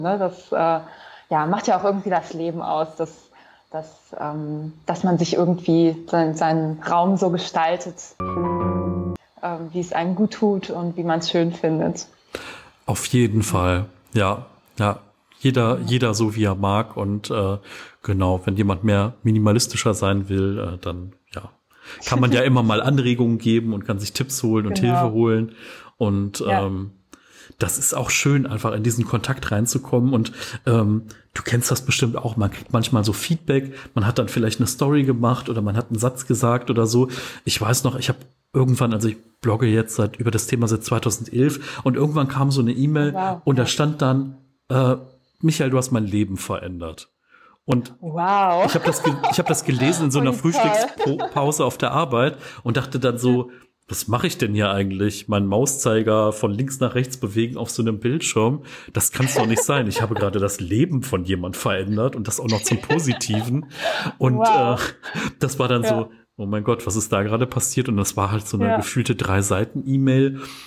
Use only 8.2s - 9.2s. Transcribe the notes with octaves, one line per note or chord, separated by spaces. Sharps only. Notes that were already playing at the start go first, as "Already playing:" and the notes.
Already playing: F#2 F#3 D6
C#6
F3
B5
F#2 D6
F3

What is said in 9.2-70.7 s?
ähm, wie es einem gut tut und wie man es schön findet. Auf jeden Fall, ja. Ja, jeder, jeder so wie er mag und äh, genau, wenn jemand mehr minimalistischer sein will, äh, dann ja, kann man ja immer mal Anregungen geben und kann sich Tipps holen und genau. Hilfe holen und ja. ähm, das ist auch schön, einfach in diesen Kontakt reinzukommen. Und ähm, du kennst das bestimmt auch. Man kriegt manchmal so Feedback. Man hat dann vielleicht eine Story gemacht oder man hat einen Satz gesagt oder so. Ich weiß noch, ich habe irgendwann, also ich blogge jetzt seit über das Thema seit 2011 und irgendwann kam so eine E-Mail wow. und da stand dann äh, Michael, du hast mein Leben verändert. Und wow. ich habe das, ich hab das gelesen in so einer Frühstückspause auf der Arbeit und dachte dann so, was mache ich denn hier eigentlich? Mein Mauszeiger von links nach rechts bewegen auf so einem Bildschirm. Das kann es doch nicht sein. Ich habe gerade das Leben von jemand verändert und das auch noch zum Positiven. Und wow. äh, das war dann ja. so, oh mein Gott, was ist da gerade passiert? Und das war halt so eine ja. gefühlte drei Seiten E-Mail.